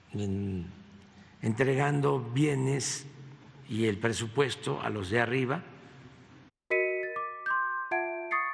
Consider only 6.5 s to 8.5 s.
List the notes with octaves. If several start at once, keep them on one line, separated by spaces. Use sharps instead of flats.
F#4 A#4 D#5 B6 C#7 D#7
A6
D6
C6 D6 G6
F4 E5 F#5 A5 G#6 D7
C#6 D#6 A6 C7 C#7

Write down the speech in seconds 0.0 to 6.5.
entregando bienes y el presupuesto a los de arriba